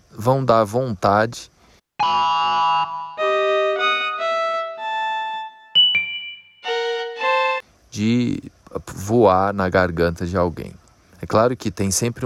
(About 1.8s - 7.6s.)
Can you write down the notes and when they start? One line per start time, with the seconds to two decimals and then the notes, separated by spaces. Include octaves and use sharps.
2.00 G#5 B5
3.18 G4 D#5
3.77 F#5 D#6
4.19 E5
4.79 A5
5.75 F#7
5.95 D7
6.64 A#4 F#5
7.17 C5 A5